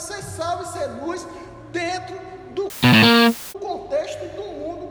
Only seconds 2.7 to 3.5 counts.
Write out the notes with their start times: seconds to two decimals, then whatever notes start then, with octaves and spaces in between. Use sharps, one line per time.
2.84 B2
2.93 A2
3.02 A#3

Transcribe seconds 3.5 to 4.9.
contexto do mundo